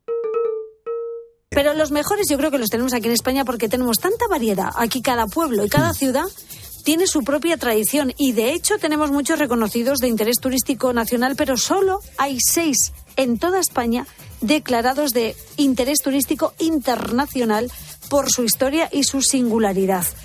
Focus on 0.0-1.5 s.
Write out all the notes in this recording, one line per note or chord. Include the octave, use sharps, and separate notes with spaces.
A#4
A4
A#4
A4
A#4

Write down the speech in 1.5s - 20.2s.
Pero los mejores yo creo que los tenemos aquí en España porque tenemos tanta variedad. Aquí cada pueblo y cada ciudad tiene su propia tradición y de hecho tenemos muchos reconocidos de interés turístico nacional, pero solo hay seis en toda España declarados de interés turístico internacional por su historia y su singularidad.